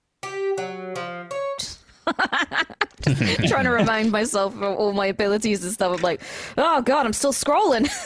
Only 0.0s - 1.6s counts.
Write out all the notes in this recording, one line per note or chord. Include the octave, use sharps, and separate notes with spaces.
G4
F#3
F3
C#5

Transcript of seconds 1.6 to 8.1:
Just trying to remind myself of all my abilities and stuff. I'm like, oh god, I'm still scrolling.